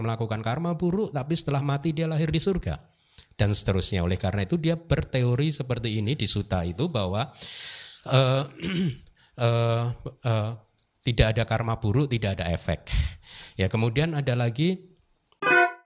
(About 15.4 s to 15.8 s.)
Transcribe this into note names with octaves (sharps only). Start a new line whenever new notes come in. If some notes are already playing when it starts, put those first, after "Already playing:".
F4 G4 B4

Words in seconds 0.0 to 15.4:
melakukan karma buruk tapi setelah mati dia lahir di surga dan seterusnya. Oleh karena itu dia berteori seperti ini di suta itu bahwa uh, uh, uh, tidak ada karma buruk, tidak ada efek. Ya, kemudian ada lagi